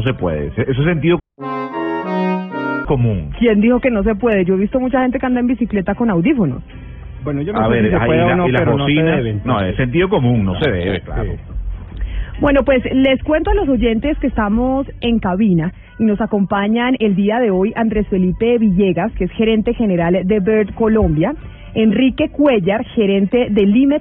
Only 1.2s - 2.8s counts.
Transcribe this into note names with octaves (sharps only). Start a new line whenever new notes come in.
C#3 C4
E2 E4 G#4 A#4 C#5 A#5
F#3 D#4
C3 A3 D4 D#4 A#4